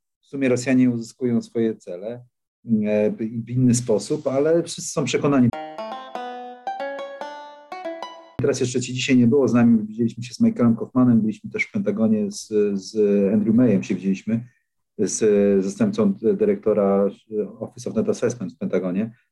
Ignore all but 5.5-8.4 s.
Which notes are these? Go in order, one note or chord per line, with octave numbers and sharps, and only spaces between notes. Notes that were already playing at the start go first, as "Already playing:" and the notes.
D#3
A3
C4
B3
G5
C#4
C#5
D4
F#4
E4
B5